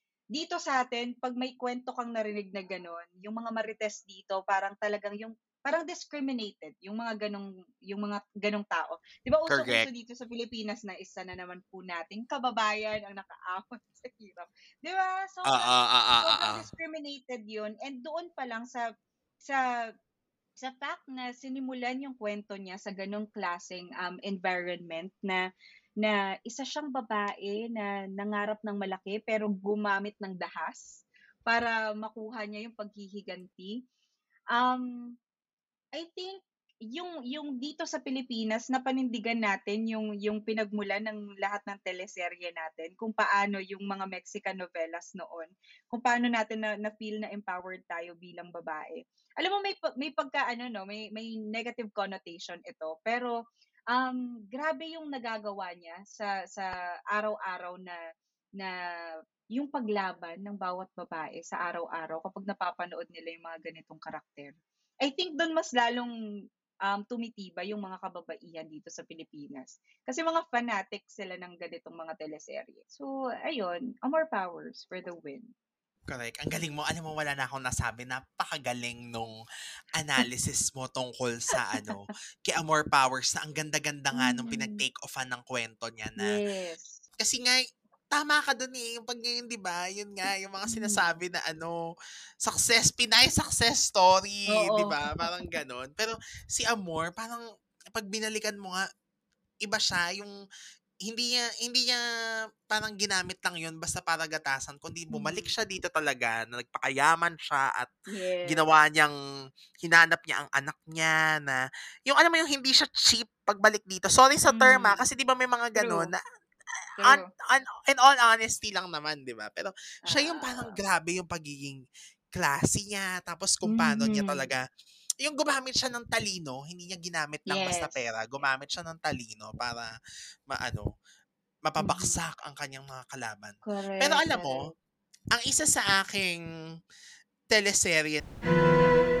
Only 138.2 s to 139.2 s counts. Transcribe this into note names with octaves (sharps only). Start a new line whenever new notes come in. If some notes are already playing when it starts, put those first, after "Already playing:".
D#3 F3 B3 E4 F4 B4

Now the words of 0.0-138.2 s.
Dito sa atin, pag may kwento kang narinig na gano'n, yung mga marites dito, parang talagang yung parang discriminated yung mga ganong yung mga ganong tao. 'Di ba uso Correct. dito sa Pilipinas na isa na naman po nating kababayan ang nakaahon sa hirap. 'Di ba? So Oo, oo, oo, sobrang oo. discriminated yun. And doon pa lang sa sa sa fact na sinimulan yung kwento niya sa ganong klaseng um, environment na na isa siyang babae na nangarap ng malaki pero gumamit ng dahas para makuha niya yung paghihiganti. Um, I think yung yung dito sa Pilipinas napanindigan natin yung yung pinagmulan ng lahat ng teleserye natin kung paano yung mga Mexican novelas noon kung paano natin na, na feel na empowered tayo bilang babae. Alam mo may may pagka ano no, may may negative connotation ito pero um grabe yung nagagawa niya sa sa araw-araw na na yung paglaban ng bawat babae sa araw-araw kapag napapanood nila yung mga ganitong karakter. I think doon mas lalong um, tumitibay yung mga kababaihan dito sa Pilipinas. Kasi mga fanatic sila ng ganitong mga teleserye. So, ayun, Amor Powers for the win. Correct. Ang galing mo. Alam mo, wala na akong nasabi. Napakagaling nung analysis mo tungkol sa ano, kay Amor Powers na ang ganda-ganda nga nung Mhm. pinag-take offan ng kwento niya na Yes. kasi nga tama ka dun eh. Yung pag ngayon, di ba? Yun nga, yung mga Mm. sinasabi na ano, success, Pinay success story, di ba? Parang ganon. Pero si Amor, parang pag binalikan mo nga, iba siya, yung hindi niya, hindi niya parang ginamit lang yun basta para gatasan, kundi bumalik Mhm. siya dito talaga, na nagpakayaman siya at Yes. ginawa niyang, hinanap niya ang anak niya na, yung alam mo yung hindi siya cheap pagbalik dito. Sorry sa term ah, Mhm. kasi di ba may mga True. na True. un, un- in all honesty lang naman, di ba? Pero siya yung parang Ah. grabe yung pagiging classy niya, tapos kung paano niya Mhm. talaga, yung gumamit siya ng talino, hindi niya ginamit lang basta Yes. pera, gumamit siya ng talino para maano, mapabaksak ang kanyang mga kalaban. Correct. Pero alam mo, ang isa sa aking teleserye